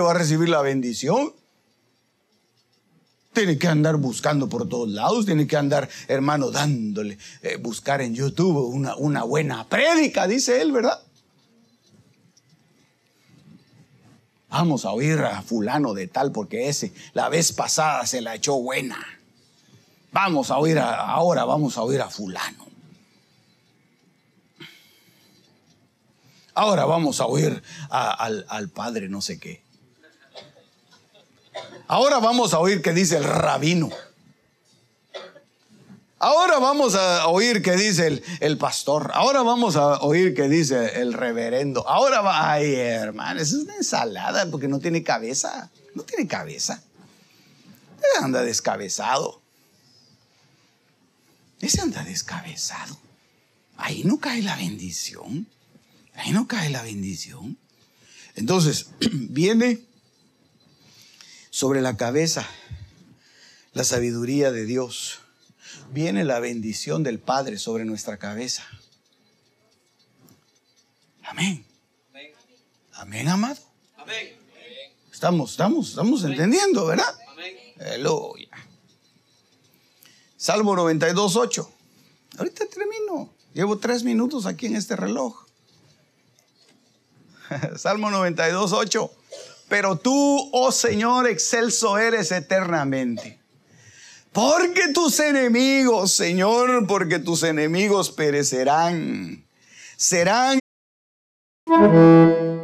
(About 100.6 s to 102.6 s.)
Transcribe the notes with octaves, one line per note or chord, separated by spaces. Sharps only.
E4
G#3
E3